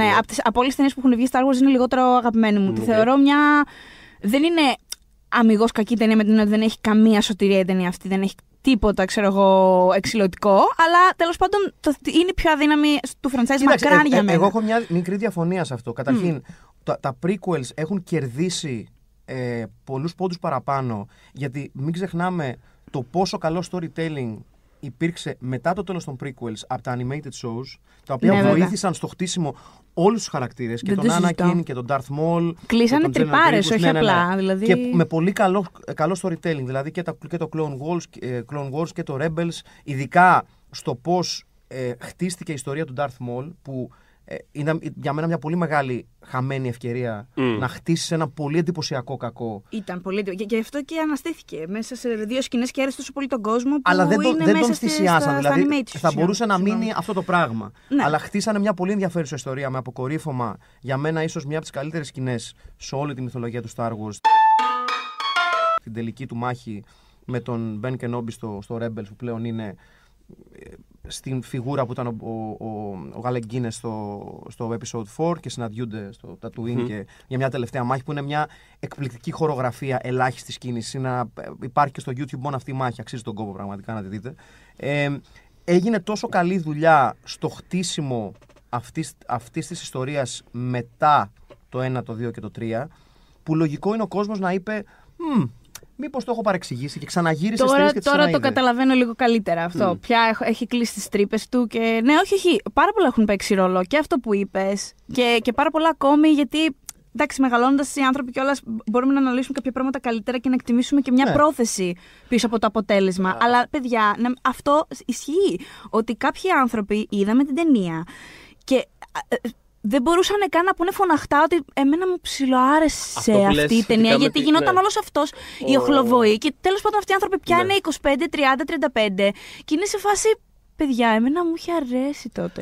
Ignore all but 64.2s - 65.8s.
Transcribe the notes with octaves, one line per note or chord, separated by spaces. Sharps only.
A5
B3
D#6
C#6
F4
E5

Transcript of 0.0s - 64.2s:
ναι. Από, τις, από όλες τις ταινίες που έχουν βγει Star Wars είναι λιγότερο αγαπημένη μου. Τη θεωρώ μια αμυγός κακή ταινία με την έννοια ότι δεν έχει καμία σωτηρία η ταινία αυτή. Δεν έχει τίποτα, ξέρω εγώ, εξηλωτικό. Αλλά τέλος πάντων το, είναι η πιο αδύναμη του franchise Κοίταξε, μακράν ε, για ε, μένα. Εγώ έχω μια μικρή διαφωνία σε αυτό. Καταρχήν, τα, τα prequels έχουν κερδίσει ε, πολλούς πόντους παραπάνω γιατί μην ξεχνάμε το πόσο καλό storytelling υπήρξε μετά το τέλος των prequels από τα animated shows τα οποία Ναι, βέβαια. βοήθησαν στο χτίσιμο όλους τους χαρακτήρες και Δεν τον το συζητώ. Anakin και τον Darth Maul Κλείσανε και τον General τρυπάρες, Grievous. όχι Ναι, ναι, ναι. απλά, δηλαδή- και με πολύ καλό, καλό storytelling δηλαδή και, τα, και το Clone Wars, ε, Clone Wars και το Rebels ειδικά στο πώς ε, χτίστηκε η ιστορία του Darth Maul που ε, είναι για μένα μια πολύ μεγάλη χαμένη ευκαιρία να χτίσεις ένα πολύ εντυπωσιακό κακό. Ήταν πολύ. Και γι' αυτό και αναστήθηκε μέσα σε δύο σκηνές και άρεσε τόσο πολύ τον κόσμο που Αλλά δεν, το, είναι δεν μέσα τον στη- θυσιάσαν. στα- στα Δηλαδή animated θα shows. μπορούσε να Συγγνώμη. μείνει αυτό το πράγμα. Ναι. Αλλά χτίσανε μια πολύ ενδιαφέρουσα ιστορία με αποκορύφωμα για μένα ίσως μια από τις καλύτερες σκηνές σε όλη τη μυθολογία του Star Wars.